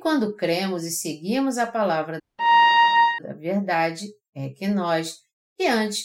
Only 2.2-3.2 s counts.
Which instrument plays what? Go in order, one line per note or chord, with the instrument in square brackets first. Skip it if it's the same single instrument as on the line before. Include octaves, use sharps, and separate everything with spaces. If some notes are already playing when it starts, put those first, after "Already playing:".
[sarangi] A#5